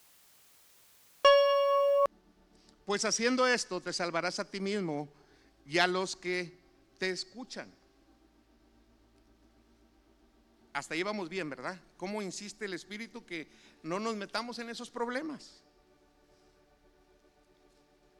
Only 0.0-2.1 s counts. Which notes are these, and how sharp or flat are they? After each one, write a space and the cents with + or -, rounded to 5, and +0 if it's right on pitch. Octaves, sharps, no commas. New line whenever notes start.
C#5 +30 C#6 +0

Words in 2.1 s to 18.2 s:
pues haciendo esto te salvarás a ti mismo y a los que te escuchan. Hasta ahí vamos bien, ¿verdad? ¿Cómo insiste el Espíritu que no nos metamos en esos problemas?